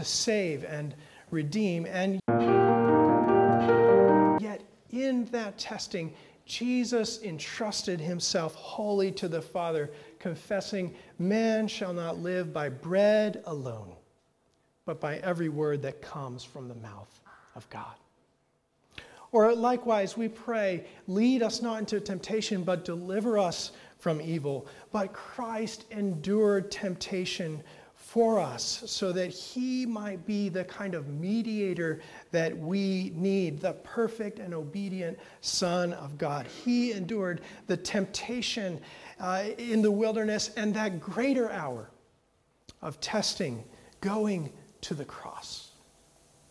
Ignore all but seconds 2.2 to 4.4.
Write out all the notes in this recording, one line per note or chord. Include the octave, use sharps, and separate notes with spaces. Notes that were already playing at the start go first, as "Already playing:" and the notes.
A#2
G4
A#3
D#4
A#2
G4
A#2
A#4
G3
D#4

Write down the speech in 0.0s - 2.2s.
save and redeem, and